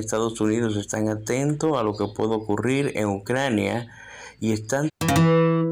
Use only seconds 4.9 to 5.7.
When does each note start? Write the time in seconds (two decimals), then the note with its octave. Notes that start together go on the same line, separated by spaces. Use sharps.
5.01 E3
5.08 C#3
5.16 E3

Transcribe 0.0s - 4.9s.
Estados Unidos están atentos a lo que puede ocurrir en Ucrania y están